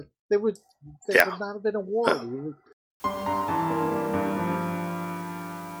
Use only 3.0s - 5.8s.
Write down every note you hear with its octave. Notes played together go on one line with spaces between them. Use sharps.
G3 C6
G2 A#5
E3 A5
A#3
G3
G2
F3